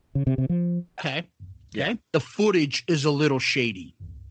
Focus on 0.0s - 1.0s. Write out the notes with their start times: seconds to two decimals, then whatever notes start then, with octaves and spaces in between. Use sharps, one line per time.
0.15 C#3
0.27 C3
0.38 C3
0.49 F3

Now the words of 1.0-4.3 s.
okay. Okay. The footage is a little shady.